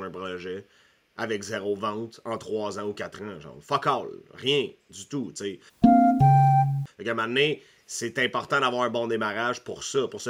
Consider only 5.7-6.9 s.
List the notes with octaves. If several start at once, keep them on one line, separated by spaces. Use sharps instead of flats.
A#3 C4 D4 F5
C#3 G5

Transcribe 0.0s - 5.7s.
un projet avec zéro vente en trois ans ou quatre ans. Genre, fuck all. Rien du tout, tu sais.